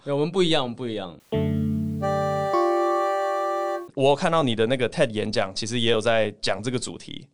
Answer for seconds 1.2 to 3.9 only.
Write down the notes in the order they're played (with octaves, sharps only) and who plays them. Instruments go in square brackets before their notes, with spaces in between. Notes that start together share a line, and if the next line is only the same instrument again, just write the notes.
[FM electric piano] F#2 D3 A3
[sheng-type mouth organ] G4 D5
[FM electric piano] F4 C#6